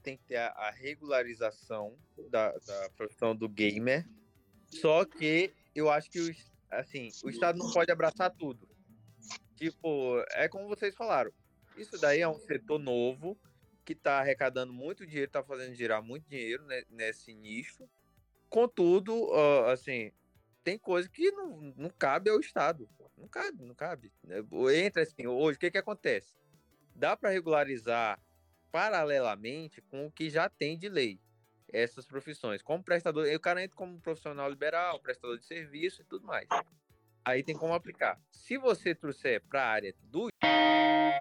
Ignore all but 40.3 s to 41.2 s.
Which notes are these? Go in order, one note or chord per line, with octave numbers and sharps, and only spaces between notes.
D#4 C#5 F5